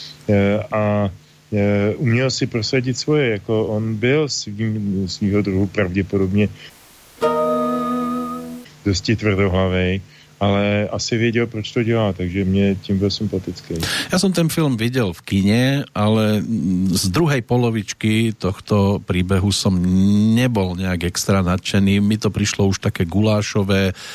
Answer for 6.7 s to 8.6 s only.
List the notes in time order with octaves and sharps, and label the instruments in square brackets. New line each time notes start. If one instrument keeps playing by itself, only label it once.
[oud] E2 A#4 D#5 [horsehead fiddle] B3 [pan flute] D#6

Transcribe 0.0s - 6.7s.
E, a e, uměl si prosadit svoje, jako on byl svým, svýho druhu pravděpodobně